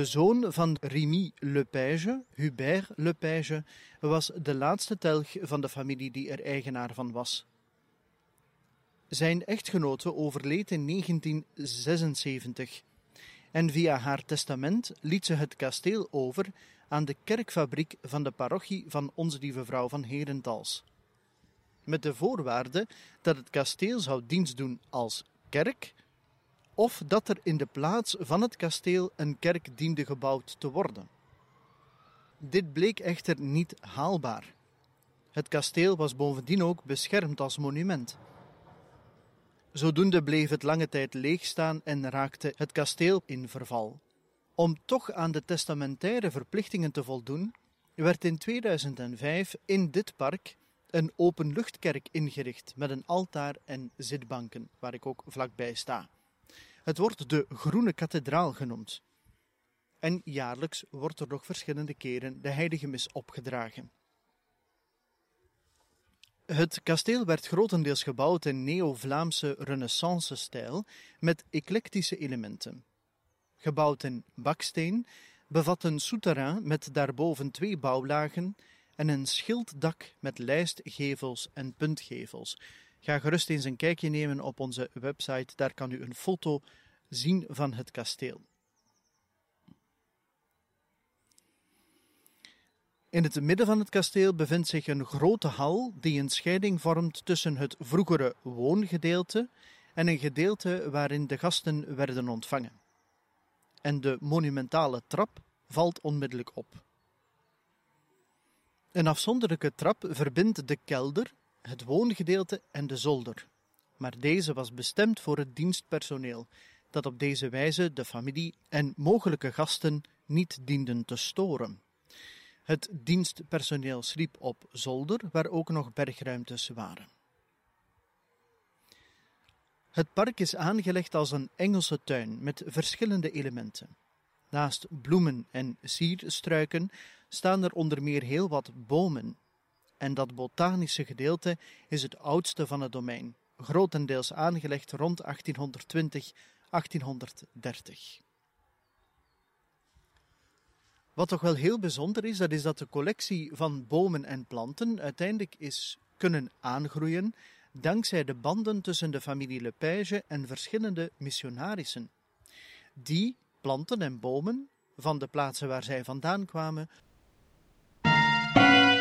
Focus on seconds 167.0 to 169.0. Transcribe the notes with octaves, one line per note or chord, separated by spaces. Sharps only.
D3 D#3 A3 F5 A#5
A2 C#4 B4 F5 F#5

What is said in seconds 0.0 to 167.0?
zoon van Remy Lepage, Hubert Lepage, was de laatste telg van de familie die er eigenaar van was. Zijn echtgenote overleed in 1976 en via haar testament liet ze het kasteel over aan de kerkfabriek van de parochie van Onze Lieve Vrouw van Herentals. Met de voorwaarde dat het kasteel zou dienst doen als kerk of dat er in de plaats van het kasteel een kerk diende gebouwd te worden. Dit bleek echter niet haalbaar. Het kasteel was bovendien ook beschermd als monument. Zodoende bleef het lange tijd leeg staan en raakte het kasteel in verval. Om toch aan de testamentaire verplichtingen te voldoen, werd in 2005 in dit park een openluchtkerk ingericht met een altaar en zitbanken, waar ik ook vlakbij sta. Het wordt de Groene Kathedraal genoemd. En jaarlijks wordt er nog verschillende keren de heilige mis opgedragen. Het kasteel werd grotendeels gebouwd in neo-Vlaamse renaissance-stijl met eclectische elementen. Gebouwd in baksteen, bevat een souterrain met daarboven twee bouwlagen en een schilddak met lijstgevels en puntgevels, Ga gerust eens een kijkje nemen op onze website, daar kan u een foto zien van het kasteel. In het midden van het kasteel bevindt zich een grote hal die een scheiding vormt tussen het vroegere woongedeelte en een gedeelte waarin de gasten werden ontvangen. En de monumentale trap valt onmiddellijk op. Een afzonderlijke trap verbindt de kelder, het woongedeelte en de zolder, maar deze was bestemd voor het dienstpersoneel, dat op deze wijze de familie en mogelijke gasten niet dienden te storen. Het dienstpersoneel sliep op zolder, waar ook nog bergruimtes waren. Het park is aangelegd als een Engelse tuin met verschillende elementen. Naast bloemen en sierstruiken staan er onder meer heel wat bomen. En dat botanische gedeelte is het oudste van het domein, grotendeels aangelegd rond 1820-1830. Wat toch wel heel bijzonder is, dat is dat de collectie van bomen en planten uiteindelijk is kunnen aangroeien dankzij de banden tussen de familie Lepage en verschillende missionarissen. Die planten en bomen van de plaatsen waar zij vandaan kwamen